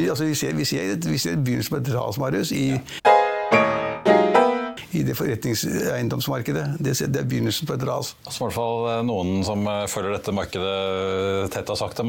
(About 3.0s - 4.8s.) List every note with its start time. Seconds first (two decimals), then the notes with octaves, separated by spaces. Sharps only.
3.05 G#4 B4 C5 D#5 F5 G#5
3.51 D#1 A2 C#5 D#5 D7
4.05 F#3 G#3 D#4 F4 G4 G#4
4.34 A#3 B3 B4 E5 G5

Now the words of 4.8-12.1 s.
i det forretningseiendomsmarkedet. Det, det, er begynnelsen på et ras. Som I hvert fall eh, noen som eh, følger dette markedet tett, har sagt til